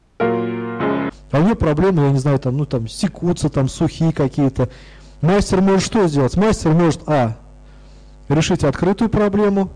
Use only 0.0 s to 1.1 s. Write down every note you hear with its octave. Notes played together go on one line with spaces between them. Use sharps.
A#2 F#3 A#3 F4 A#4
F#1 F#2 F3 G#3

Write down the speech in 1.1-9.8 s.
А у нее проблемы, я не знаю, там, ну, там, секутся, там, сухие какие-то. Мастер может что сделать? Мастер может, а, решить открытую проблему